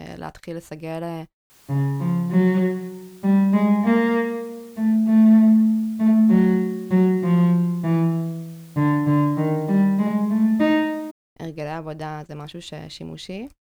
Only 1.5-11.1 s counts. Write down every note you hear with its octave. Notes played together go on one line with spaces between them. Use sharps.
C#3
F3
F#3
G3
G#3
A#3
A3
A3
A3
F#3
F#3
F3
E3
D3
D3
D#3
G3
G#3
A3
D#4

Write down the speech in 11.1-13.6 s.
הרגלי עבודה, זה משהו ששימושי.